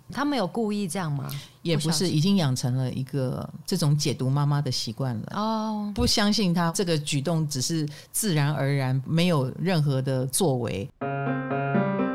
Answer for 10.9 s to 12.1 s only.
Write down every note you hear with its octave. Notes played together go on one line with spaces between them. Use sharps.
C#3
C4
C#3
G3
C4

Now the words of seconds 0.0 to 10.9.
他没有故意这样吗？也不是，已经养成了一个这种解读妈妈的习惯了。哦，不相信他这个举动只是自然而然，没有任何的作为。